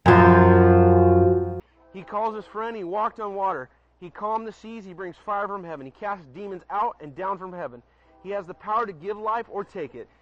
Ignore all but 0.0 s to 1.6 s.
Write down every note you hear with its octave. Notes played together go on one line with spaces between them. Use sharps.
F#2 F3